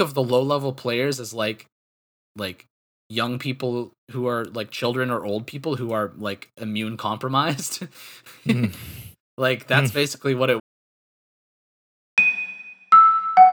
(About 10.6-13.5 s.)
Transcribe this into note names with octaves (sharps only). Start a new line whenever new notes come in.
D#7
E6
F#5